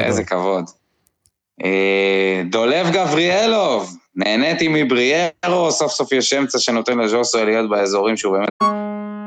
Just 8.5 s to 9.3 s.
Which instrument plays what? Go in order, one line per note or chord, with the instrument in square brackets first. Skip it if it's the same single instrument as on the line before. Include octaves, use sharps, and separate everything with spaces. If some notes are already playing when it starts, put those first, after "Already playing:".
[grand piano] G#3 [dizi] C#6